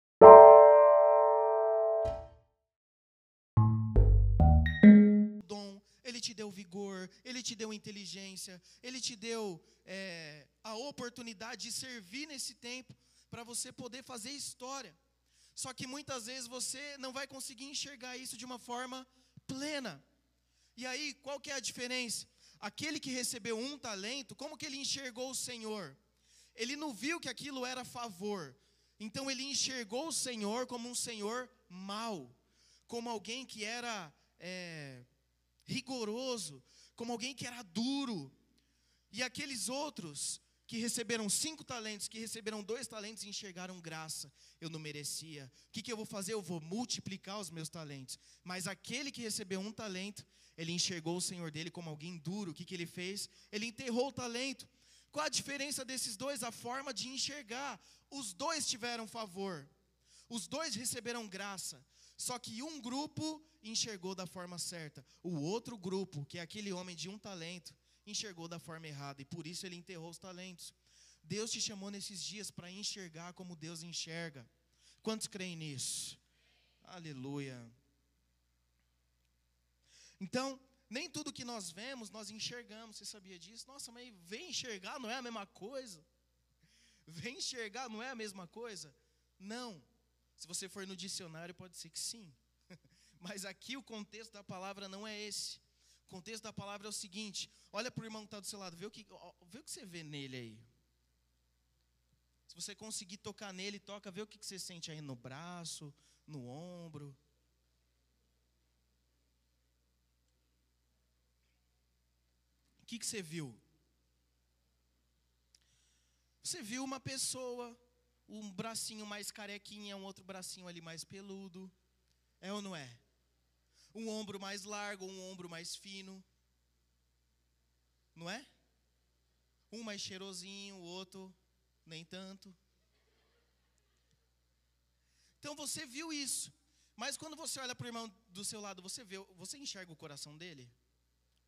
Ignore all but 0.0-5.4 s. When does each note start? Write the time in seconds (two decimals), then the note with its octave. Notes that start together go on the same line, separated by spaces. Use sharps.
0.21 A4 D5 E5 G5 A#5 C6
3.57 A2
3.96 G1
4.40 D#2
4.66 A#6
4.83 G#3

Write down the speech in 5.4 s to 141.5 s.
dom, ele te deu vigor, ele te deu inteligência, ele te deu é, a oportunidade de servir nesse tempo para você poder fazer história. Só que muitas vezes você não vai conseguir enxergar isso de uma forma plena. E aí, qual que é a diferença? Aquele que recebeu um talento, como que ele enxergou o Senhor? Ele não viu que aquilo era favor. Então ele enxergou o Senhor como um Senhor mau, como alguém que era é, rigoroso, como alguém que era duro. E aqueles outros que receberam cinco talentos, que receberam dois talentos e enxergaram graça. Eu não merecia. O que, que eu vou fazer? Eu vou multiplicar os meus talentos. Mas aquele que recebeu um talento, ele enxergou o Senhor dele como alguém duro. O que, que ele fez? Ele enterrou o talento. Qual a diferença desses dois? A forma de enxergar. Os dois tiveram favor. Os dois receberam graça. Só que um grupo enxergou da forma certa. O outro grupo, que é aquele homem de um talento, enxergou da forma errada e por isso ele enterrou os talentos. Deus te chamou nesses dias para enxergar como Deus enxerga. Quantos creem nisso? Aleluia. Então, nem tudo que nós vemos, nós enxergamos. Você sabia disso? Nossa, mas vem enxergar não é a mesma coisa? Vem enxergar não é a mesma coisa? Não. Se você for no dicionário, pode ser que sim. Mas aqui o contexto da palavra não é esse. O contexto da palavra é o seguinte: olha para o irmão que está do seu lado, vê o, que, vê o que você vê nele aí. Se você conseguir tocar nele, toca, vê o que você sente aí no braço, no ombro. O que, que você viu? Você viu uma pessoa, um bracinho mais carequinha, um outro bracinho ali mais peludo. É ou não é? Um ombro mais largo, um ombro mais fino. Não é? Um mais cheirosinho, o outro nem tanto. Então você viu isso. Mas quando você olha para o irmão do seu lado, você vê, você enxerga o coração dele?